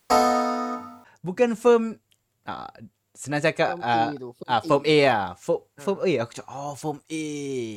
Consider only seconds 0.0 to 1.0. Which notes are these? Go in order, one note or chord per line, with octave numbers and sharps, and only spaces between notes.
B3 D#4 F4 A4